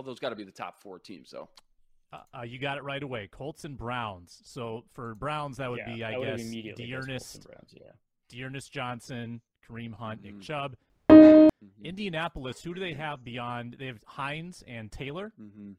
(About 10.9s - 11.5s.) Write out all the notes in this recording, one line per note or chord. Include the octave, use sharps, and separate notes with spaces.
D#4